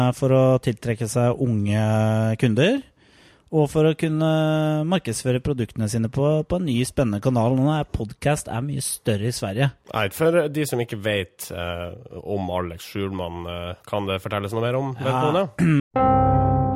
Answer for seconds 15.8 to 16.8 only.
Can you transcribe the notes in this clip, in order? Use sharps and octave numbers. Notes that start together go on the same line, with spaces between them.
G1 C2 C#3 C4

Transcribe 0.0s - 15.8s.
for å tiltrekke seg unge kunder, og for å kunne markedsføre produktene sine på, på en ny, spennende kanal. Nå er podkast mye større i Sverige. Nei, for de som ikke vet eh, om Alex Schulman, eh, kan det fortelles noe mer om vedkommende?